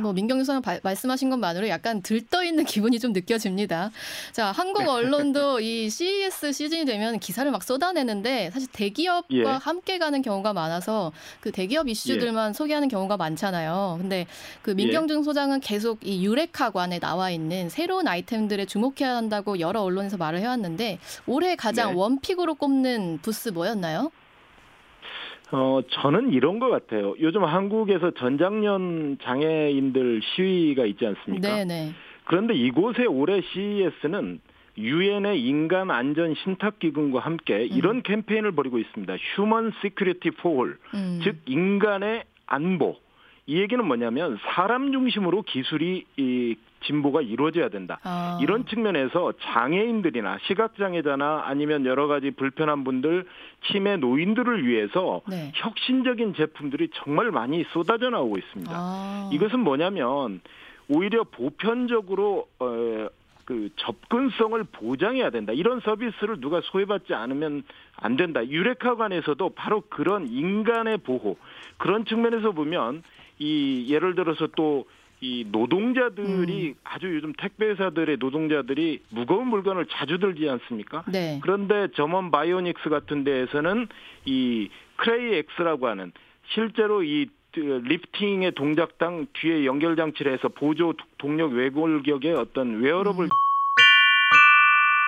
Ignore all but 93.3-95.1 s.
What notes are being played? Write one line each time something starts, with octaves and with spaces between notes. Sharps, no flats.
C#6
F#6 A6 B6 D7 F7 G7
D6 F#6 D7 E7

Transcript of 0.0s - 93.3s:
뭐 민경규 선생 말씀하신 것만으로 약간 들떠 있는 기분이 좀 느껴집니다. 자 한국 언론도 이 CES 시즌이 되면 기사를 막 쏟아내는데 사실 대기업과 예. 함께 가는 경우가 많아서 그 대기업 이슈들만 예. 소개하는 경우가 많잖아요. 근데 그 민경중 예. 소장은 계속 이 유레카관에 나와 있는 새로운 아이템들에 주목해야 한다고 여러 언론에서 말을 해왔는데 올해 가장 네. one pick으로 꼽는 부스 뭐였나요? 어, 저는 이런 것 같아요. 요즘 한국에서 전장연 장애인들 시위가 있지 않습니까? 네네. 네. 그런데 이곳의 올해 CES는 유엔의 인간 안전 신탁 기금과 함께 음. 이런 캠페인을 벌이고 있습니다. Human Security for All, 음. 즉 인간의 안보. 이 얘기는 뭐냐면 사람 중심으로 기술이 이 진보가 이루어져야 된다. 아. 이런 측면에서 장애인들이나 시각장애자나 아니면 여러 가지 불편한 분들, 치매 노인들을 위해서 네. 혁신적인 제품들이 정말 많이 쏟아져 나오고 있습니다. 아. 이것은 뭐냐면 오히려 보편적으로 어, 그 접근성을 보장해야 된다. 이런 서비스를 누가 소외받지 않으면 안 된다. 유레카관에서도 바로 그런 인간의 보호 그런 측면에서 보면 이 예를 들어서 또 이 노동자들이 음. 아주 요즘 택배회사들의 노동자들이 무거운 물건을 자주 들지 않습니까? 네. 그런데 저먼 바이오닉스 같은 데에서는 이 Cray X라고 하는 실제로 이 lifting의 동작당 뒤에 연결 장치를 해서 보조 동력 외골격의 어떤 웨어러블 음.